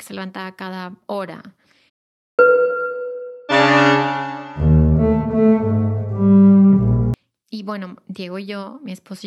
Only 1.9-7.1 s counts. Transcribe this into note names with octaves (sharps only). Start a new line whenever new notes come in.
B4
C#3 D4
D#2
A3
A3
G#2
G3
A#1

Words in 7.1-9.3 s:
Y bueno, Diego y yo, mi esposo